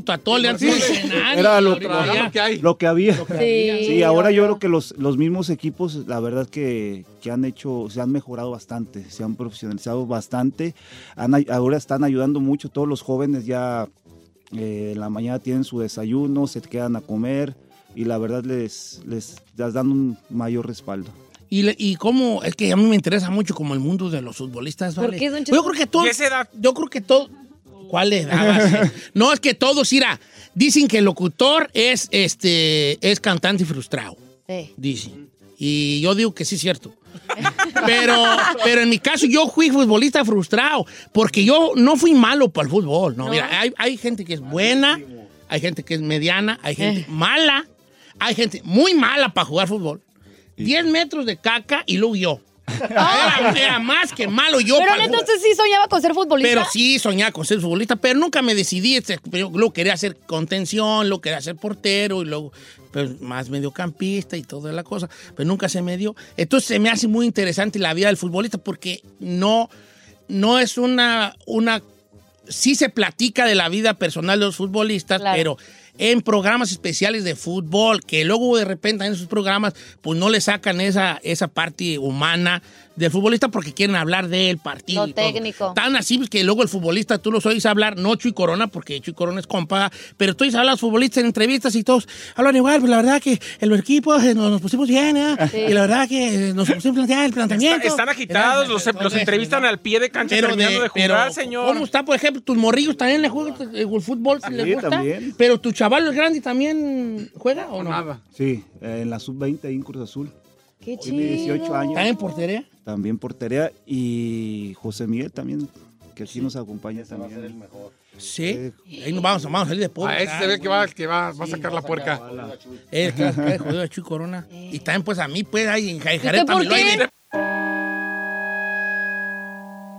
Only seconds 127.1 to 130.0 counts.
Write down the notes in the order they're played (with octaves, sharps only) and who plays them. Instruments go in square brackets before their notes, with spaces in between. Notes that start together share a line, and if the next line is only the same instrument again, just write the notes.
[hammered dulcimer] G3 D#4 [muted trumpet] G#5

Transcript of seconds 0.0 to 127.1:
y tu atole antes de cenar. Era lo, que había. había. Sí, ahora yo creo que los, los mismos equipos, la verdad que, que han hecho, se han mejorado bastante, se han profesionalizado bastante. Han ahora están ayudando mucho, todos los jóvenes ya eh, en la mañana tienen su desayuno, se quedan a comer y la verdad les, les, les dan un mayor respaldo. Y, le- y cómo, es que a mí me interesa mucho como el mundo de los futbolistas, ¿Por ¿vale? qué, don Yo creo que todo, ¿Y esa edad? yo creo que todo, ¿cuál edad? va a ser? no, es que todos, mira, dicen que el locutor es, este, es cantante frustrado, Sí. dicen. Y yo digo que sí es cierto. Pero, pero en mi caso yo fui futbolista frustrado, porque yo no fui malo para el fútbol. No, mira, hay, hay gente que es buena, hay gente que es mediana, hay gente Eh. mala, hay gente muy mala para jugar fútbol. 10 metros de caca y luego yo. Era, era más que malo yo. Pero para entonces sí soñaba con ser futbolista. pero sí soñaba con ser futbolista, pero nunca me decidí. este, pero Luego quería hacer contención, luego quería ser portero y luego pues, más mediocampista y toda la cosa, pero nunca se me dio. Entonces se me hace muy interesante la vida del futbolista porque no, no es una, una... Sí se platica de la vida personal de los futbolistas, Claro. pero en programas especiales de fútbol, que luego de repente en esos programas pues no le sacan esa, esa parte humana del futbolista porque quieren hablar del partido. Lo y todo. técnico. Tan así pues, que luego el futbolista tú los oyes hablar, no Chuy Corona, porque Chuy Corona es compa, pero tú oyes hablar a los futbolistas en entrevistas y todos hablan igual, pues la verdad que el equipo eh, nos, nos pusimos bien, ¿eh? Sí. y la verdad que nos pusimos plantear el planteamiento. Están agitados, los, los entrevistan al pie de cancha Pero, terminando de, de- jugar, pero, señor. ¿cómo está, por ejemplo, tus morrillos también le juegan el fútbol? si Sí, les gusta? también. Pero tu chaval el grande también juega o no? Nada. Sí, eh, en la sub-20 ahí en Cruz Azul. Qué Tiene 18 años. ¿Está en portería? También portería y José Miguel también, que aquí nos acompaña también. Sí. Ahí nos vamos, vamos a salir de pobre. A ese se ve que va, que va, va a sacar la puerca. Eh, que a Chuy Corona. Y también, pues, a mí, pues, ahí en Ja- en ¿Usted Jareta me lo qué?